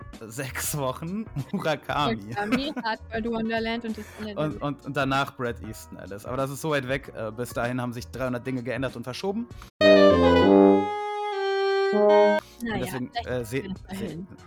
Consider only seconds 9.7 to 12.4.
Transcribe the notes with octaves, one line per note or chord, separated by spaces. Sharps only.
G2 D#5
D5
F2 C5
G#4
B4
B4
G2 G#4
G4
G#3
D#4